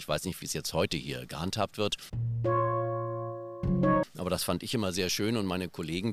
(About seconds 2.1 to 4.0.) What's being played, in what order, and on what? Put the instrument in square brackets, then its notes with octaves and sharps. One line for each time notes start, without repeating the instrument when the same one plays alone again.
[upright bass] A#2
[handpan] F4 C#5
[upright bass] C#3 F#3 [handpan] F3
[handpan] D#4 C#5